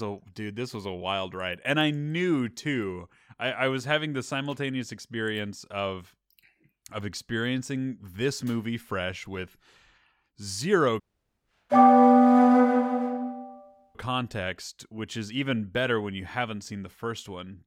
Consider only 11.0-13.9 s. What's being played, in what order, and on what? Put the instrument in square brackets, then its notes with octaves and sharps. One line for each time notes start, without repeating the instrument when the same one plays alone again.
[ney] B3 [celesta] D5 G5 D6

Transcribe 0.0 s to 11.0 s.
a dude. This was a wild ride, and I knew too. I, I was having the simultaneous experience of of experiencing this movie fresh with zero